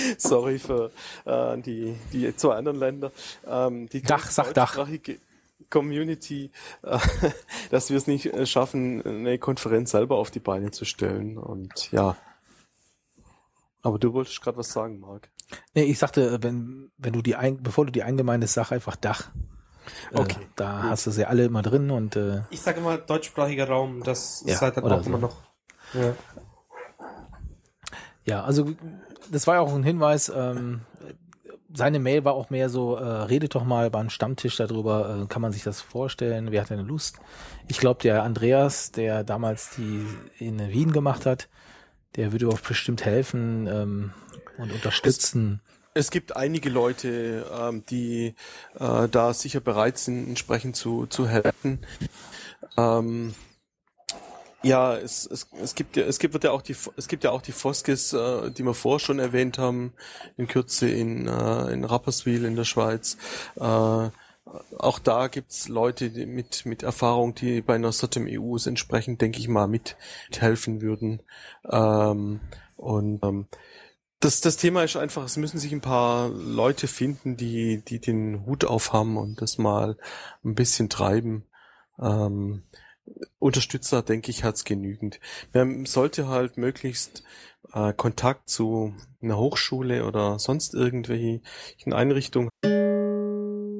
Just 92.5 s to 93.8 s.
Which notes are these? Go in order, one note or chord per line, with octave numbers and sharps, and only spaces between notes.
G#3 D5